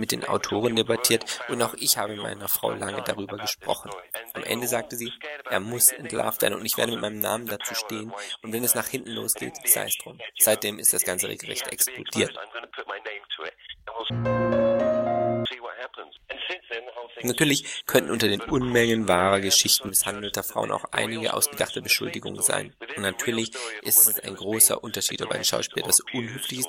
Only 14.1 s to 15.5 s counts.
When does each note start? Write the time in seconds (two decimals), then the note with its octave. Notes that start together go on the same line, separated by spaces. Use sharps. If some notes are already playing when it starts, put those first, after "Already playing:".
Already playing: A#1
14.25 C5
14.39 A#2
14.52 C#5
14.79 C4 D#5
15.06 F5
15.20 A#2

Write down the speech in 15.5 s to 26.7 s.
Natürlich könnten unter den Unmengen wahrer Geschichten misshandelter Frauen auch einige ausgedachte Beschuldigungen sein. Und natürlich ist es ein großer Unterschied, ob ein Schauspieler etwas Unhöfliches